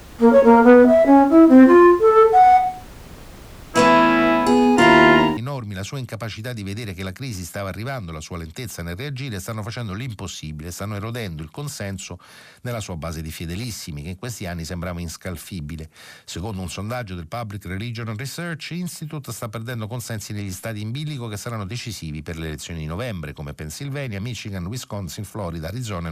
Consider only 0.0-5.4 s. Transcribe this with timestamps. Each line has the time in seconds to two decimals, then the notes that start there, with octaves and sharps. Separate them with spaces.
0.19 A#3
0.32 C#5
0.44 A#3
0.63 B3
0.86 E5
1.06 C#4
1.29 E4
1.48 C4
1.67 F4
2.00 A4
2.32 F#5
3.76 E3 A3 B3 C#4 E4
4.46 B3 G#4
4.78 D#2 B3 C#4 E4 F4 A#5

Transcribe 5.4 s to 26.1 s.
enormi la sua incapacità di vedere che la crisi stava arrivando, la sua lentezza nel reagire stanno facendo l'impossibile, stanno erodendo il consenso nella sua base di fedelissimi, che in questi anni sembrava inscalfibile. Secondo un sondaggio del Public Religion Research Institute sta perdendo consensi negli stati in bilico che saranno decisivi per le elezioni di novembre, come Pennsylvania, Michigan, Wisconsin, Florida, Arizona e